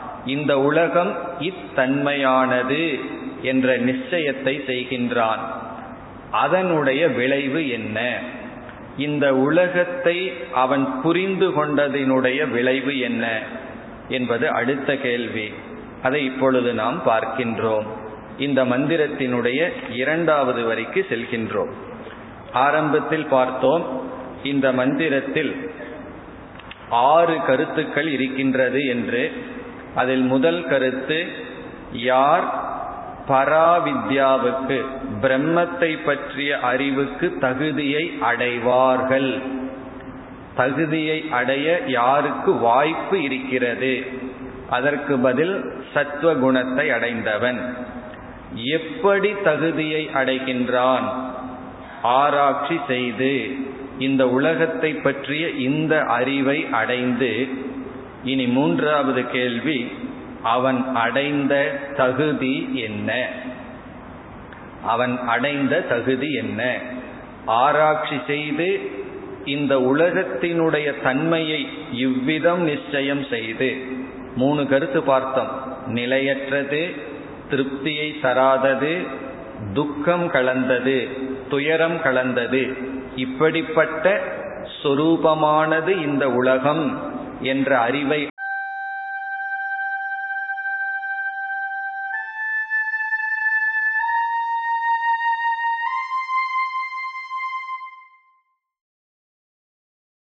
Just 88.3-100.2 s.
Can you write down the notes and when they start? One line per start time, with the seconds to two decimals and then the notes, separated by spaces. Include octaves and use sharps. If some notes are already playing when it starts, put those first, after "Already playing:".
88.39 G5
92.13 A5
94.00 A#5
95.86 C6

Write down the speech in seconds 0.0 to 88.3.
இந்த உலகம் இத்தன்மையானது என்ற நிச்சயத்தை செய்கின்றான். அதனுடைய விளைவு என்ன? இந்த உலகத்தை அவன் புரிந்து கொண்டதினுடைய விளைவு என்ன என்பது அடுத்த கேள்வி. அதை இப்பொழுது நாம் பார்க்கின்றோம். இந்த மந்திரத்தினுடைய இரண்டாவது வரிக்கு செல்கின்றோம். ஆரம்பத்தில் பார்த்தோம் இந்த மந்திரத்தில் ஆறு கருத்துக்கள் இருக்கின்றது என்று. அதில் முதல் கருத்து யார் பராவித்யாவுக்கு பிரம்மத்தை பற்றிய அறிவுக்கு தகுதியை அடைவார்கள். தகுதியை அடைய யாருக்கு வாய்ப்பு இருக்கிறது? அதற்கு பதில் சத்துவ குணத்தை அடைந்தவன். எப்படி தகுதியை அடைகின்றான்? ஆராய்ச்சி செய்து இந்த உலகத்தை பற்றிய இந்த அறிவை அடைந்து இனி மூன்றாவது கேள்வி அவன் அடைந்த தகுதி என்ன? அவன் அடைந்த தகுதி என்ன? ஆராய்ச்சி செய்து இந்த உலகத்தினுடைய தன்மையை இவ்விதம் நிச்சயம் செய்து. மூணு கருத்து பார்த்தோம். நிலையற்றது திருப்தியை தராதது துக்கம் கலந்தது துயரம் கலந்தது. இப்படிப்பட்ட சொரூபமானது இந்த உலகம் என்ற அறிவை